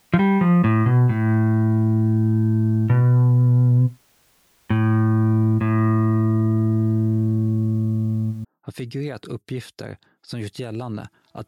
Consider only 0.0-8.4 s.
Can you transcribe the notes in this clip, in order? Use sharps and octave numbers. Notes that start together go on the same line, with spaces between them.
F3
G3
F3
A2
B2
A2
B2
A2
A2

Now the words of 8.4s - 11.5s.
har figurerat uppgifter som gjort gällande att